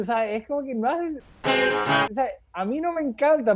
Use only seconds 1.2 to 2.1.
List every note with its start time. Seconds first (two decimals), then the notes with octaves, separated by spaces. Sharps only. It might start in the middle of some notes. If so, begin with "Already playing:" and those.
1.44 B2 G#3 C4
1.70 G#2
1.85 A2 C#3 G#3